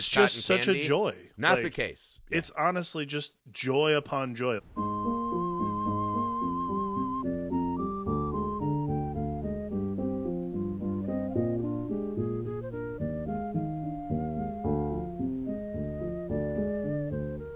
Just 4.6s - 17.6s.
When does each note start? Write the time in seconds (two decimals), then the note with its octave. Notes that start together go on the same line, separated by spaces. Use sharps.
4.77 G#2 C6
5.04 A#3
5.32 F3
5.59 G#2
5.86 G#2
6.14 A#3
6.41 F2
6.68 G3
6.96 C3
7.23 F2 D5
7.51 F2 A#5
7.78 G3 D6
8.06 D2 D6
8.33 G#3 C6
8.60 D3 A#5
8.88 D2 G5
9.15 D2 F5
9.43 G#3 D#5
9.70 G2 G4
9.98 C4 G4
10.25 F3
10.52 G2 F4
10.80 G2 F4
11.03 D5
11.07 C4 D#5
11.30 F5
11.35 A#2 D#5
11.58 G4
11.63 D4 F4
11.89 G#3 G4
12.17 A#2 G#4
12.45 A#2 G#4
12.62 C5
12.72 D4 A#4
12.99 D#2 D5
13.27 G#3 F5
13.54 D#3 F5
13.82 D4
14.10 D#2
14.37 G#3
14.64 D2
14.91 F3
15.19 C3
15.46 G#3 D#5
15.74 D2
16.01 F3
16.29 D2 D5
16.56 G#3
16.83 D3
17.11 D2 C5
17.38 A#4